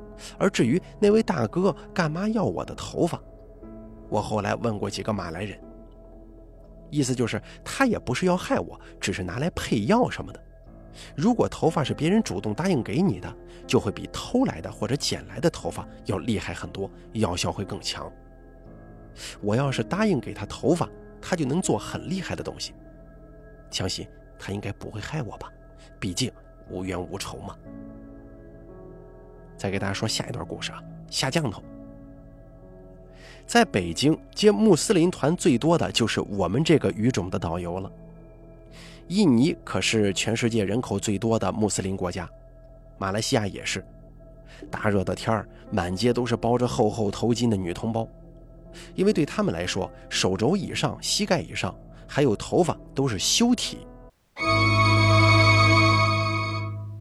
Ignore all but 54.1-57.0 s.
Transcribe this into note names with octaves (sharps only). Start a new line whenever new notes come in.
G#1 E4 C#6 D#6 C#7